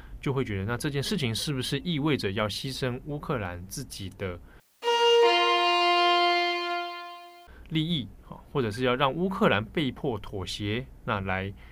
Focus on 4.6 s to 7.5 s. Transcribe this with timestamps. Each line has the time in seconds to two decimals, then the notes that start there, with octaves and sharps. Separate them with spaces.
4.84 A#4
5.26 F4